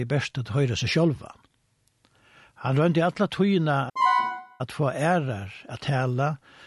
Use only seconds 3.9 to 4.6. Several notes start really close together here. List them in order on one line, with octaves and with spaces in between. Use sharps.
C6 B5 F#5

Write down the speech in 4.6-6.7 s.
at få ærar at tala,